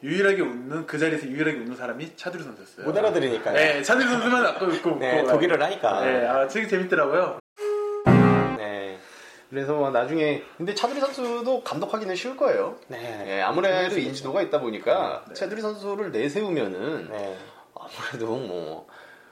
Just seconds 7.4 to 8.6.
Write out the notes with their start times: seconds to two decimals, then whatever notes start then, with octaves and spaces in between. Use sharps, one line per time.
7.58 G#4
8.07 B1 D#3 C4 G#4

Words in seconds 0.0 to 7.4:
유일하게 웃는 그 자리에서 유일하게 웃는 사람이 차두리 선수였어요. 못 알아들으니까요. 네, 차두리 선수만 아까 웃고 네, 웃고 독일을 하니까. 네, 아, 되게 재밌더라고요.